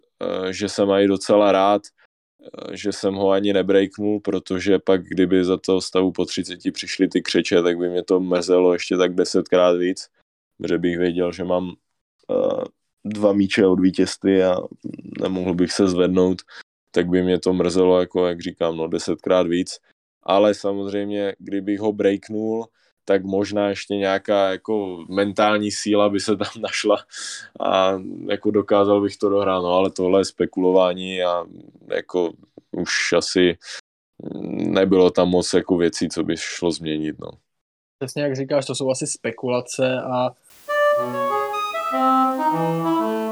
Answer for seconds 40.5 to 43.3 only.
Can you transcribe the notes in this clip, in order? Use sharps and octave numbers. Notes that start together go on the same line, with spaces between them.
D5
B2
C#5
G#4
D#6
E5
C4
D#4
E3
E4
A3